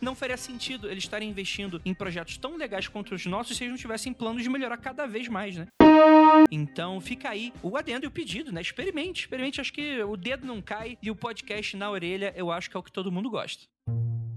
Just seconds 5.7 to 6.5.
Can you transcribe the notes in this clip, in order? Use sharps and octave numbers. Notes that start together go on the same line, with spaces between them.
D#4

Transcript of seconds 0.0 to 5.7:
Não faria sentido eles estarem investindo em projetos tão legais quanto os nossos se eles não tivessem planos de melhorar cada vez mais, né?